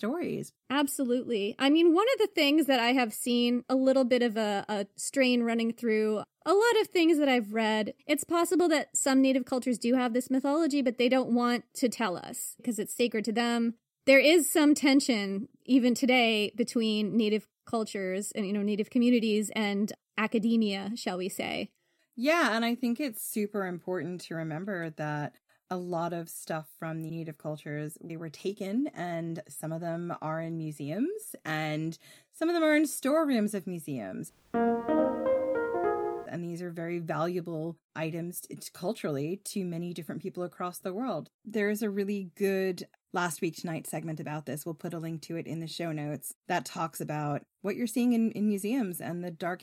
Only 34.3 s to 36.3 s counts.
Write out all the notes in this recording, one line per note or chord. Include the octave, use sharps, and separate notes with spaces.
A#3
D#4
C4
C5
A#4
F4
G#4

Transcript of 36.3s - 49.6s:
and these are very valuable items culturally to many different people across the world. There's a really good last week tonight segment about this. We'll put a link to it in the show notes that talks about what you're seeing in, in museums and the dark